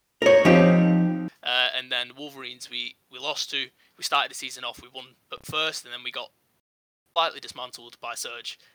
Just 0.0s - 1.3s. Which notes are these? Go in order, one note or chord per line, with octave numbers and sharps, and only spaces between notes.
A#4 C#5
F3 C4 D#4 G4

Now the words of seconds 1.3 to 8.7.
Uh, and then Wolverines, we we lost to. We started the season off, we won at first, and then we got slightly dismantled by Surge.